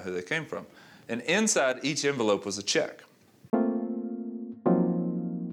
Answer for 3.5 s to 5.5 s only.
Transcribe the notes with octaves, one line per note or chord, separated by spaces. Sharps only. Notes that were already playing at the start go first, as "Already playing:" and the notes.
A3 A#3 C4 F4
F3 F#3 A#3 C4 D#4 F4